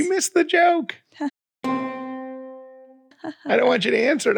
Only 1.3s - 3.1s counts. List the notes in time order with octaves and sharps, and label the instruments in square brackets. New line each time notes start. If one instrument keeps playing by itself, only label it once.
[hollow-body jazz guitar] C4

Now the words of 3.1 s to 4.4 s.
I don't want you to answer it.